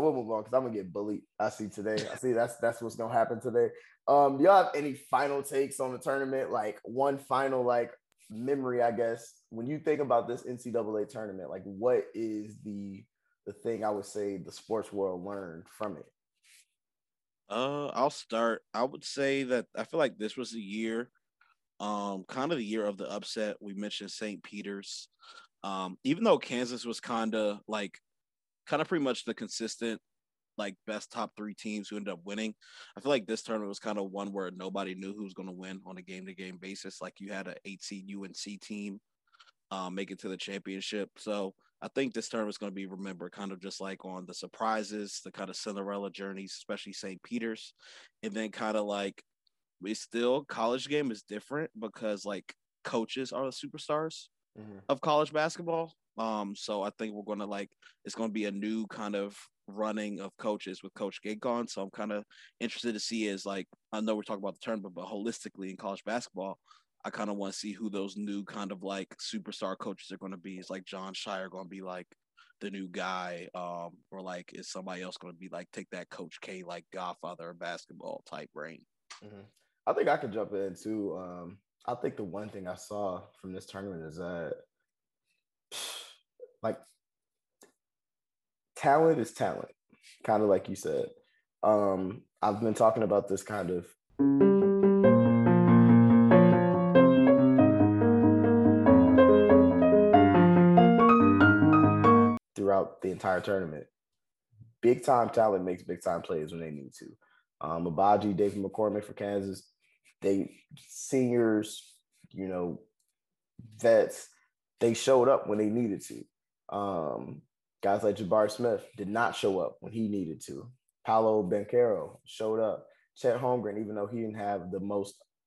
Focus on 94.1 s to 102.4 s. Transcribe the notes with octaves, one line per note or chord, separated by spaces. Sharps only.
C#3
G3
G3
G3
A#2 C5
A#2
F3
A#2
A#2
A#2
F3 C#5
F3
F3
C3 C5
C3
C#5
C3
G#2 D#5
G#2
A#3
G#2
A#3
G#2
F2 C#5
F2
C5
G#3
F2 C#5
F2
D#5
G#3
G2 F5
F3
F3
A#3 F5
A#3 C#6
D#6
G2
G#2 F6
D#3
D#6
G#2
A#3 C#6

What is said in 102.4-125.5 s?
throughout the entire tournament big time talent makes big time plays when they need to. Um, Agbaji, David McCormack for Kansas, they seniors, you know, vets, they showed up when they needed to. Um, guys like Jabari Smith did not show up when he needed to. Paolo Banchero showed up. Chet Holmgren, even though he didn't have the most